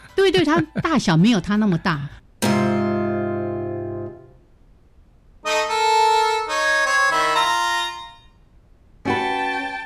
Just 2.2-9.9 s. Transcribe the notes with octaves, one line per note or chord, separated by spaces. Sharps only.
G#2 C3 F4
A3 D#4 D#5
A4 A#4
D#4 C#5
C4 C#5
D#3 E4 E5
F4 A#5
C#4 F#4 B4 G5 A5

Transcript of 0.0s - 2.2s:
对对，它大小没有它那么大。